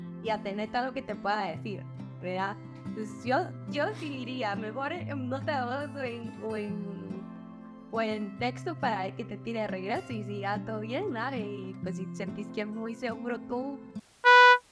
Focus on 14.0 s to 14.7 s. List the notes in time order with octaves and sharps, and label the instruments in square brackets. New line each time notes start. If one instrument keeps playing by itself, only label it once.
[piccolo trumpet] B4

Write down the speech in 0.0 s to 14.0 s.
Y atendete a lo que te pueda decir, ¿verdad? Entonces, yo, yo sí diría, mejor en nota de voz o en, o en, o en texto para que te tire de regreso. Y si ya todo bien, nada. Y pues si sentís que es muy seguro tú